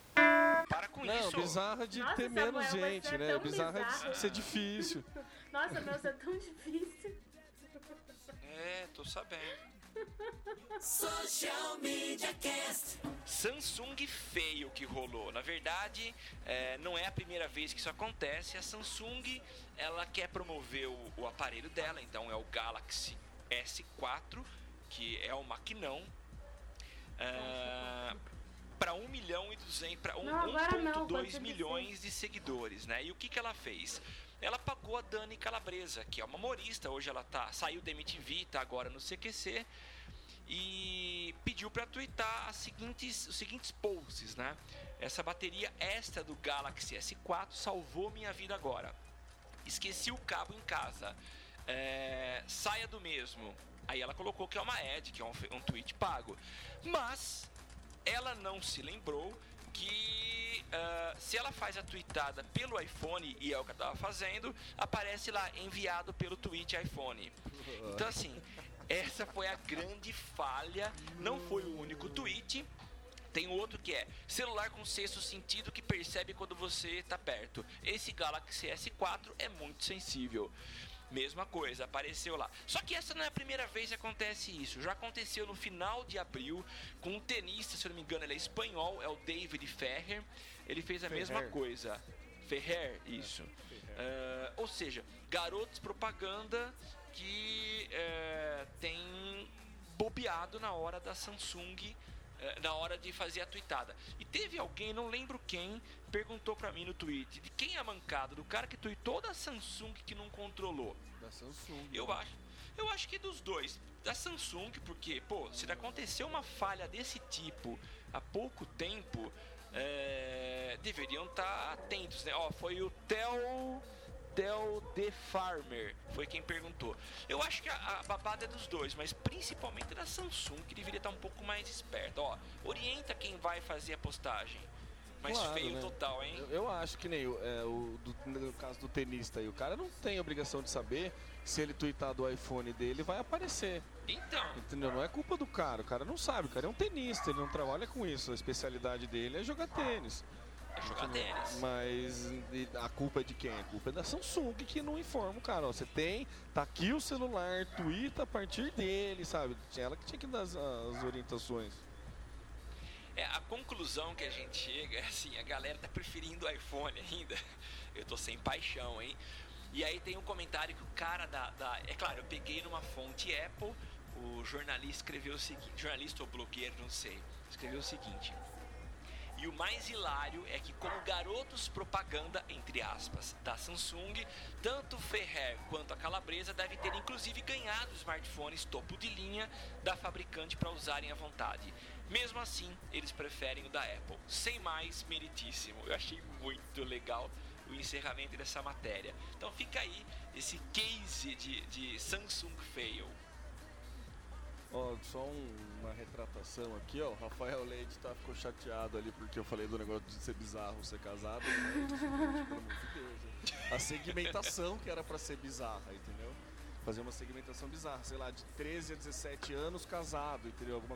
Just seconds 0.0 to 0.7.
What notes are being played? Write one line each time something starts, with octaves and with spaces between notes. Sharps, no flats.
D4 E4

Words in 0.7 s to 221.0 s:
Para com Não, isso. bizarra de Nossa, ter Samuel, menos você gente, é né? Bizarra bizarro. de ser difícil. Nossa, meu, isso é tão difícil. É, tô sabendo. Social Media Cast. Samsung feio que rolou. Na verdade, é, não é a primeira vez que isso acontece. A Samsung ela quer promover o, o aparelho dela, então é o Galaxy S4, que é o maquinão, para 1 milhão e 200 para Não, agora não, pode 1.2 ser milhões de seguidores, né? E o que que ela fez? Ela pagou a Dani Calabresa, que é uma humorista, hoje ela tá saiu da MTV, tá agora no CQC e pediu para twittar as seguintes, os seguintes posts, né? Essa bateria extra do Galaxy S4 salvou minha vida agora. Esqueci o cabo em casa. É, saia do mesmo. Aí ela colocou que é uma ad, que é um, um tweet pago. Mas ela não se lembrou que ah, se ela faz a tweetada pelo iPhone, e é o que ela estava fazendo, aparece lá enviado pelo tweet iPhone. Então assim, essa foi a grande falha, não foi o único tweet. Tem outro que é celular com sexto sentido que percebe quando você está perto. Esse Galaxy S4 é muito sensível. Mesma coisa, apareceu lá. Só que essa não é a primeira vez que acontece isso. Já aconteceu no final de abril com um tenista, se eu não me engano, ele é espanhol, é o David Ferrer. Ele fez a mesma Ferrer. coisa. Ferrer, isso. Ah, ou seja, garotos propaganda que eh, tem bobeado na hora da Samsung na hora de fazer a tweetada. E teve alguém, não lembro quem, perguntou pra mim no tweet de quem é a mancada, do cara que tweetou da Samsung que não controlou. Da Samsung. Eu acho, eu acho que dos dois. Da Samsung, porque, pô, se aconteceu uma falha desse tipo há pouco tempo, é, deveriam estar atentos, né? Ó, foi o Tel. Del The Farmer foi quem perguntou. Eu acho que a, a babada é dos dois, mas principalmente da Samsung, que deveria estar um pouco mais esperta. Ó, orienta quem vai fazer a postagem. Mas Claro, feio né? total, hein? Eu, eu acho que nem o, é, o do- no caso do tenista aí, o cara não tem obrigação de saber se ele tweetar do iPhone dele vai aparecer. Então, Entendeu? Não é culpa do cara, o cara não sabe, o cara é um tenista, ele não trabalha com isso. A especialidade dele é jogar tênis. É jogar tênis. Mas a culpa é de quem? A culpa é da Samsung que não informa o cara. Ó, você tem, tá aqui o celular, tweeta a partir dele, sabe? Ela que tinha que dar as, as orientações. É, a conclusão que a gente chega é assim, a galera tá preferindo o iPhone ainda. Eu tô sem paixão, hein? E aí tem um comentário que o cara da, da- É claro, eu peguei numa fonte Apple, o jornalista escreveu o seguinte, jornalista ou blogueiro, não sei, escreveu o seguinte. E o mais hilário é que, como garotos propaganda, entre aspas, da Samsung, tanto Ferrer quanto a Calabresa devem ter inclusive ganhado smartphones topo de linha da fabricante para usarem à vontade. Mesmo assim, eles preferem o da Apple. Sem mais, meritíssimo. Eu achei muito legal o encerramento dessa matéria. Então fica aí esse case de, de Samsung Fail. Ó, só um- uma retratação aqui, ó. O Rafael Leite tá, ficou chateado ali porque eu falei do negócio de ser bizarro ser casado. Né? Pelo amor de Deus? A segmentação que era pra ser bizarra, entendeu? Fazer uma segmentação bizarra, sei lá, de 13 a 17 anos casado, entendeu? Alguma